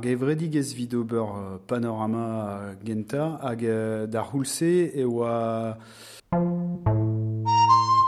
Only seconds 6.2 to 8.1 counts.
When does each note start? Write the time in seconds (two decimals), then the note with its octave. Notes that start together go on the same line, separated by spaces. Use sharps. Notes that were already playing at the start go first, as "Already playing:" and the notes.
6.32 F3
6.86 A2
7.46 A#5
7.68 C6